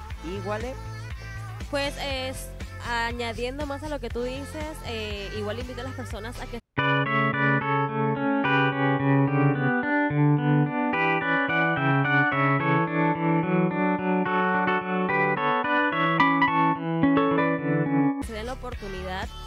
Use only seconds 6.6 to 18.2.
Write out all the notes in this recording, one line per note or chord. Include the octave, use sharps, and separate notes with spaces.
C#3 B4 D5
A3 C#5 E5
C#3 B4 D5
C#3 A4 C#5
A3
C#4
C#3 G4 B4
C#4
C#3
D3 G4
B3
D4
D3
B3
D4
E3 G4 B4
C#4 B4 D5
E3 D5 F#5
C#3 E5 G5
D4 D5 F#5
C#3 C#5 E5
E3 A4 C#5
D4
E3
F#3
D4
F#3
F#3 F#4 A4
D4
F#4 A4
F#3
D3 G4 B4
B3 A4 C#5
D4 B4 D5
E3 C#5 E5
C#4 B5 D6
B5
E3 A5 C#6
E3
C#4
A4 C#5
E3
B4 D5
D3
C#4